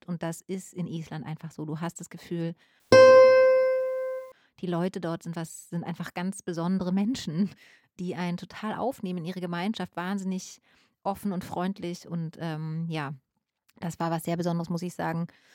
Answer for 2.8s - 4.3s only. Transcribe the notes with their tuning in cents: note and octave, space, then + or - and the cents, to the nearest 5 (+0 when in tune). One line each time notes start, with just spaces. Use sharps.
C5 -15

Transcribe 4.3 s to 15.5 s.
die Leute dort sind was, sind einfach ganz besondere Menschen, die einen total aufnehmen in ihre Gemeinschaft, wahnsinnig offen und freundlich und ähm, ja, das war was sehr Besonderes, muss ich sagen.